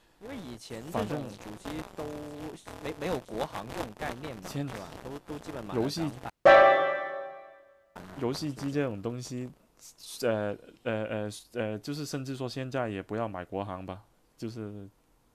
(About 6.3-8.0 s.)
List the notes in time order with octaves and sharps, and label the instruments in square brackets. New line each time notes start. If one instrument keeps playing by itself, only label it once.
[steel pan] C#5 D5 E5 G5 D6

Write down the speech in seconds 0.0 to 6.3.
因为以前这种主机都没没有国行这种概念嘛，是吧？都都基本买游戏